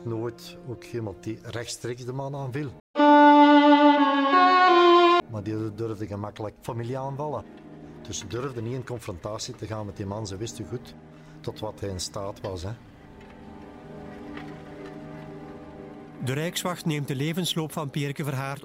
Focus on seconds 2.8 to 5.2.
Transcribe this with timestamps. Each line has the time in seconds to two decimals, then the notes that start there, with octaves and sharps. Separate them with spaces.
2.96 D4
4.00 C#4
4.33 F#4
4.68 F4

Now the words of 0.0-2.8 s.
nooit ook iemand die rechtstreeks de man aanviel,